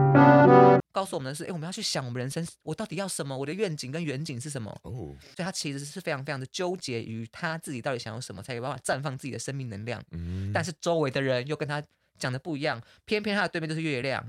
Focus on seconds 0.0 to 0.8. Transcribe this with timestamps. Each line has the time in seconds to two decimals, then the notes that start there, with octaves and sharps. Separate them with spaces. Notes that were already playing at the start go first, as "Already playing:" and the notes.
Already playing: C#3 G4
0.14 B3 C#4 D4
0.44 F#3 G3 B3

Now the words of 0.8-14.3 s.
告诉我们的是，哎，我们要去想我们人生，我到底要什么？我的愿景跟远景是什么？哦，所以他其实是非常非常的纠结于他自己到底想要什么，才有办法绽放自己的生命能量。嗯，但是周围的人又跟他讲的不一样，偏偏他的对面就是月亮。